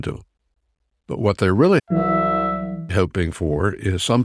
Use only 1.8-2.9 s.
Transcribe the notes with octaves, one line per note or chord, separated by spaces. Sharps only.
C2 E3 F#3 E5